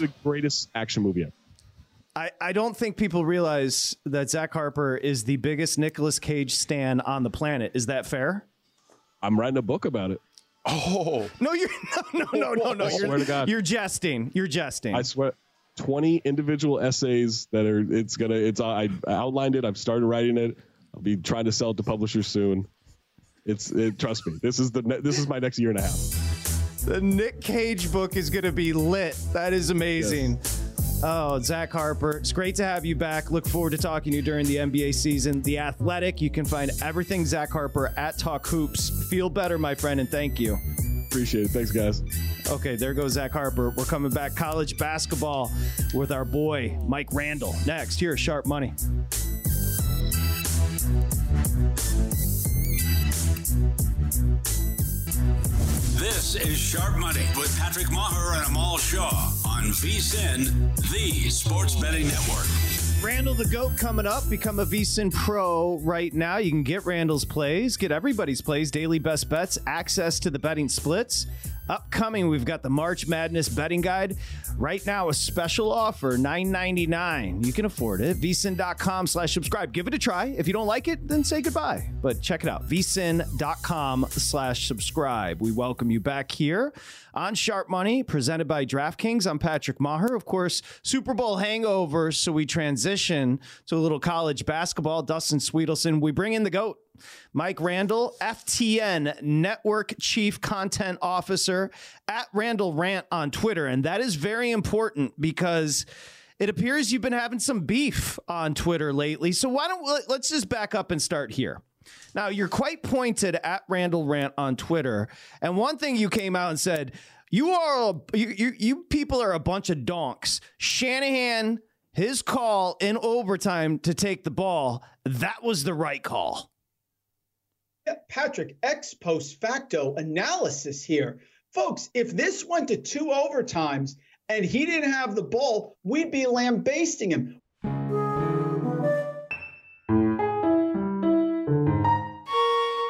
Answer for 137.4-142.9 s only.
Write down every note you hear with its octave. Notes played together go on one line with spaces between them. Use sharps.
C#3 G#3
G#4
D3 E3
B3
D5
E7
A2
G#4
E4
G3
E4
D3
G#2
A#5
A#4 C#6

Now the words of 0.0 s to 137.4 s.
The greatest action movie ever. I, I don't think people realize that Zach Harper is the biggest Nicolas Cage stan on the planet. Is that fair? I'm writing a book about it. Oh no! You're no no no no no. I You're, swear to God. you're jesting. You're jesting. I swear, twenty individual essays that are. It's gonna. It's. I outlined it. I've started writing it. I'll be trying to sell it to publishers soon. It's. It, trust me. This is the. This is my next year and a half. The Nick Cage book is going to be lit. That is amazing. Oh, Zach Harper, it's great to have you back. Look forward to talking to you during the NBA season. The Athletic, you can find everything Zach Harper at Talk Hoops. Feel better, my friend, and thank you. Appreciate it. Thanks, guys. Okay, there goes Zach Harper. We're coming back college basketball with our boy Mike Randle. Next, here, Sharp Money. This is Sharp Money with Patrick Meagher and Amal Shaw on VSIN, the Sports Betting Network. Randle the GOAT coming up. Become a VSIN Pro right now. You can get Randle's plays, get everybody's plays, daily best bets, access to the betting splits. Upcoming, we've got the March Madness betting guide. Right now, a special offer, $9.99. You can afford it. VSIN.com slash subscribe. Give it a try. If you don't like it, then say goodbye. But check it out. VSIN.com slash subscribe. We welcome you back here on Sharp Money, presented by DraftKings. I'm Patrick Meagher. Of course, Super Bowl hangover, So we transition to a little college basketball. Dustin Swedelson. We bring in the GOAT. Mike Randle, FTN Network Chief Content Officer at Randle Rant on Twitter. And that is very important because it appears you've been having some beef on Twitter lately. So why don't we, let's just back up and start here. Now, you're quite pointed at Randle Rant on Twitter. And one thing you came out and said, you are, a, you, you, you people are a bunch of donks. Shanahan, his call in overtime to take the ball, that was the right call. Patrick, ex post facto analysis here. Folks, if this went to two overtimes and he didn't have the ball, we'd be lambasting him.